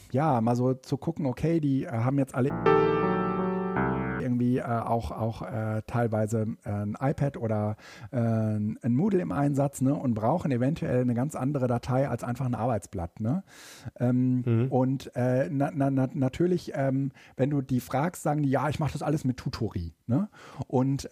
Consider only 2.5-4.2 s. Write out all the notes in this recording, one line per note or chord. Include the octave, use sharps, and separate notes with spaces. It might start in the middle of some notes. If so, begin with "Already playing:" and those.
Already playing: A#1 E3
D#3 G4 A4
F#3
F#3
C2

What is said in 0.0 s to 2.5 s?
ja, mal so zu gucken, okay, die äh, haben jetzt alle